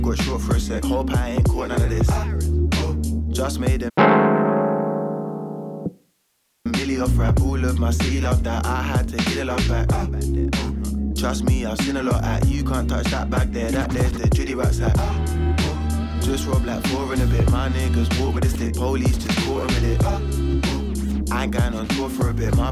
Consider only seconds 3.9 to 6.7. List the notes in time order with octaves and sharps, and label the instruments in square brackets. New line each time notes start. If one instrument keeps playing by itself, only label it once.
[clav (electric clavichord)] D#3 F#3 G#3 A3 C#4 C5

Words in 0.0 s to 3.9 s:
got short for a sec. Hope I ain't caught none of this. Just made a